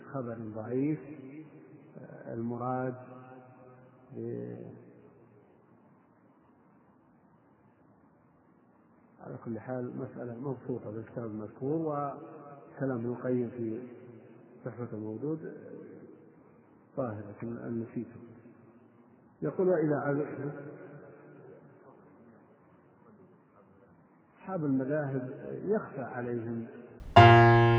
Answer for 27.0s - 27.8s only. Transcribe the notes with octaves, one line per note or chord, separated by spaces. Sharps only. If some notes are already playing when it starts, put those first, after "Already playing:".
A#2 F5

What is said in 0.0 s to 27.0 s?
خبر ضعيف المراد على كل حال مسألة مبسوطة بالكتاب المذكور وكلام ابن القيم في صحبة الموجود ظاهر لكن نسيته يقول وإذا عزفت أصحاب المذاهب يخفى عليهم